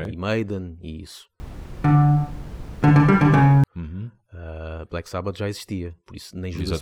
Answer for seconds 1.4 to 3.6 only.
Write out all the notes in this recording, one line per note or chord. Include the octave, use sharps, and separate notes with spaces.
D3
D3
D3
G3
D3
C#3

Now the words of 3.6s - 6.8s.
uhum. Uh, Black Sabbath já existia, por isso nem Judas.